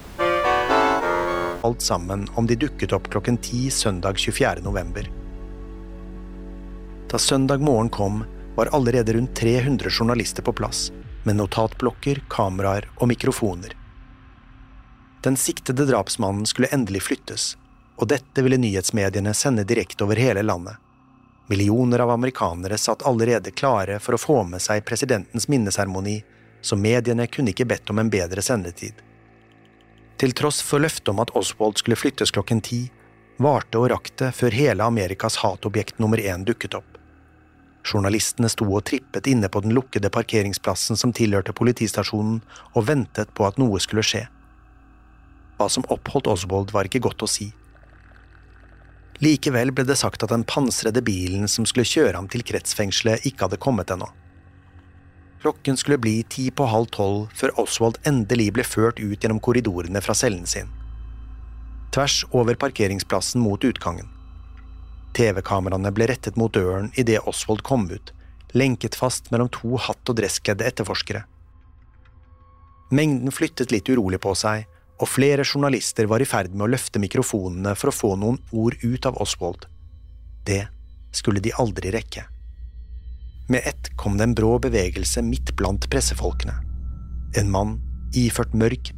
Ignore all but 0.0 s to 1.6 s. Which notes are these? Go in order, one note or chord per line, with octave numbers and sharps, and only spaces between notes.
F3 D5
A2 B3 F#4
C3 C#4 E4 A4 F#5
F2 A#4
C#5 C#6